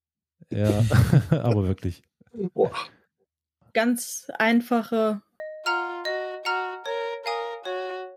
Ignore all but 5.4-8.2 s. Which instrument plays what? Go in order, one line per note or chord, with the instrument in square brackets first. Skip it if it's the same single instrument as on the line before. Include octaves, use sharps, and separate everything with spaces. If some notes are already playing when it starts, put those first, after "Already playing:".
Already playing: [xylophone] D#5
[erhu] F4 [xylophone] F#5 A#5 F6
[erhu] F#4 [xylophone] D#5
[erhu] F#4 [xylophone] F#5 A#5 F6
[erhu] A#4 [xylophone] C#5
[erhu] A#4 [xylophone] F5 G#5 D#6
[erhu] F#4 [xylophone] C#5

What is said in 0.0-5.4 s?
Ja, aber wirklich. Boah. Ganz einfache